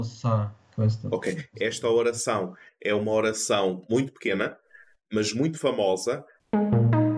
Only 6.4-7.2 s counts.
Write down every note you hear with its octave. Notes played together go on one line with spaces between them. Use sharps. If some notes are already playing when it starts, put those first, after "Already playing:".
G#3
A#2
D#4